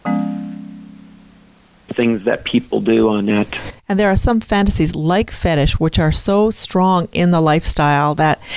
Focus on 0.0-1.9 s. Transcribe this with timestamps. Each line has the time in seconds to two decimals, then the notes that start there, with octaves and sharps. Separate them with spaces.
0.05 F3 G#3 B3 C#4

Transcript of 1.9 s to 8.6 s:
things that people do on that. And there are some fantasies like fetish, which are so strong in the lifestyle that